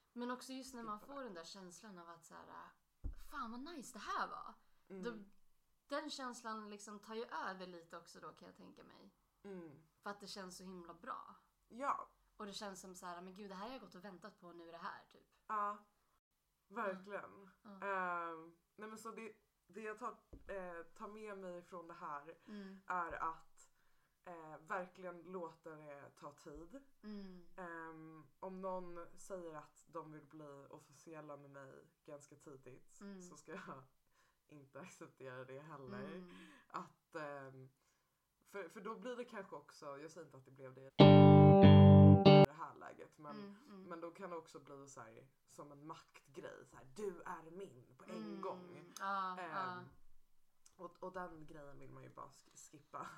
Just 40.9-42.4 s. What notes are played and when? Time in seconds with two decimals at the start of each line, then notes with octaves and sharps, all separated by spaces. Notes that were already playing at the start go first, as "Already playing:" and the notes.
41.00 G2 D3 G3
41.63 G2 D3
42.26 D3 G3